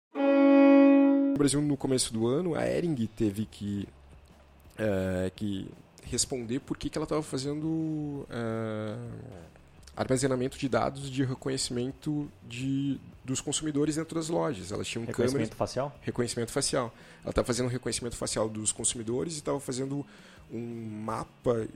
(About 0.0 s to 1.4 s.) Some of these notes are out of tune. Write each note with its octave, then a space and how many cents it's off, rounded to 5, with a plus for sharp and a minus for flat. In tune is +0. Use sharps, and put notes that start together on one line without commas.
C#4 +0 E4 -25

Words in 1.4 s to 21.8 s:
Brasil, no começo do ano, a Ering teve que, é, que responder por que, que ela estava fazendo é, armazenamento de dados de reconhecimento de, dos consumidores dentro das lojas. Elas tinham câmeras Reconhecimento facial? reconhecimento facial. Ela estava fazendo um reconhecimento facial dos consumidores e estava fazendo um mapa.